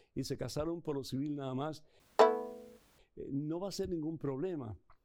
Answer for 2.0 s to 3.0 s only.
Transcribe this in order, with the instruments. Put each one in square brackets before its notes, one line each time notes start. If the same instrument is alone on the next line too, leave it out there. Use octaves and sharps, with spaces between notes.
[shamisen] A3 B3 E4